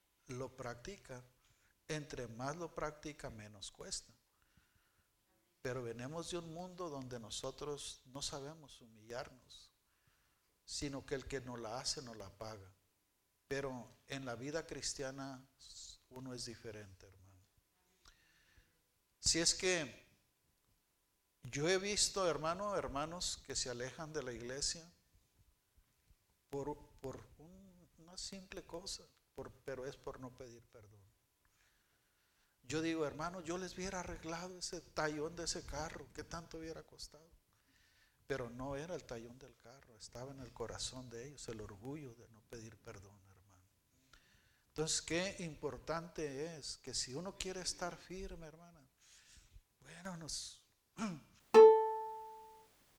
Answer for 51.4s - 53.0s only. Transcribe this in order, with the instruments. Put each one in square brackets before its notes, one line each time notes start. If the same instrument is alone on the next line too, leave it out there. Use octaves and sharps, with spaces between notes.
[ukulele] A4